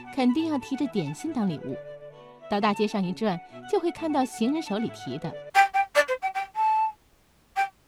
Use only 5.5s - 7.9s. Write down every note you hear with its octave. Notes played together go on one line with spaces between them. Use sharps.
G5
G5
D5
C5
G5
G5
A5
G5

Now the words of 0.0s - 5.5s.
肯定要提着点心当礼物，到大街上一转，就会看到行人手里提的，